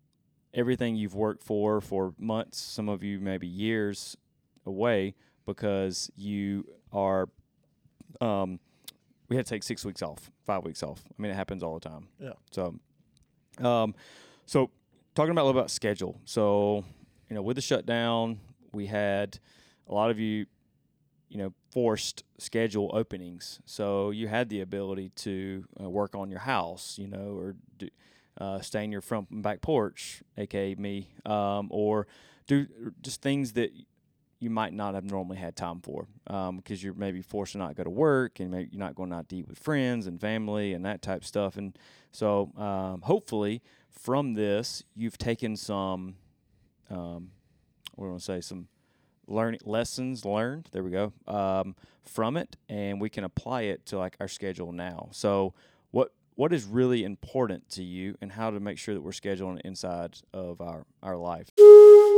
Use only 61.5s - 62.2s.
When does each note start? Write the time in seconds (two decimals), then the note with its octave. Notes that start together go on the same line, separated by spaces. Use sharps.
61.58 G#4